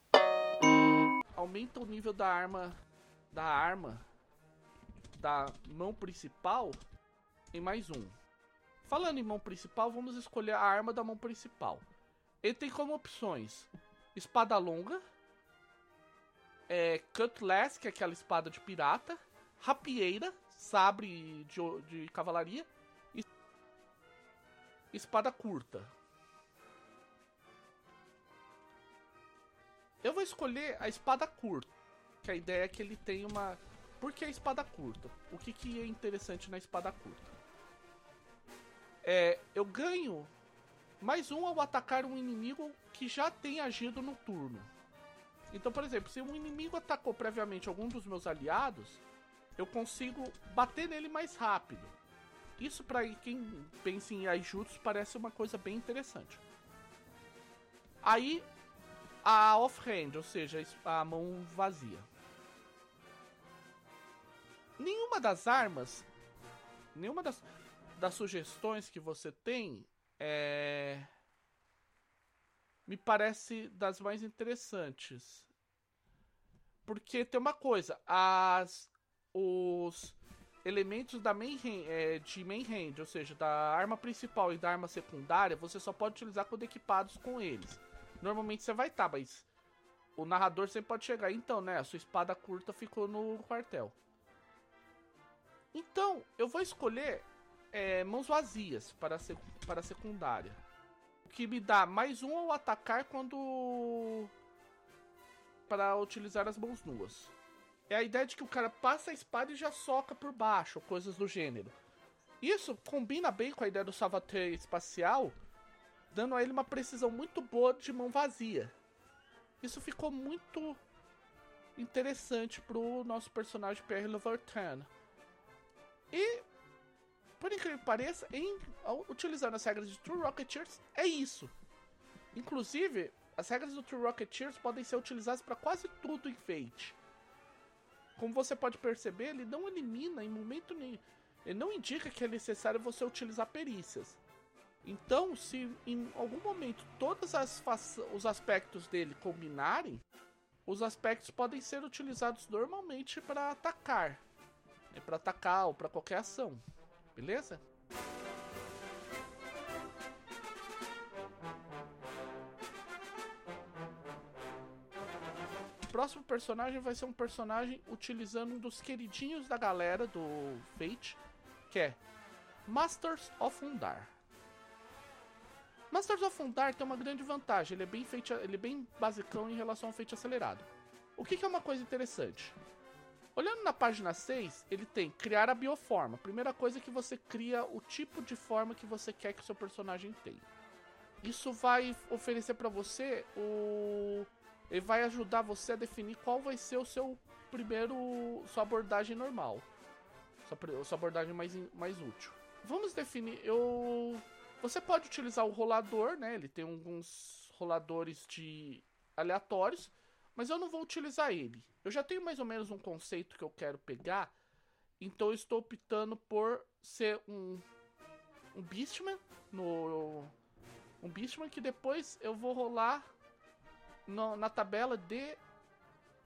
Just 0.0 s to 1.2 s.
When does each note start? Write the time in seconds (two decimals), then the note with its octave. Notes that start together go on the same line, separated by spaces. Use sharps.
0.14 F#3 D5 D#5
0.62 D#3 C4 D#4 B5 C#7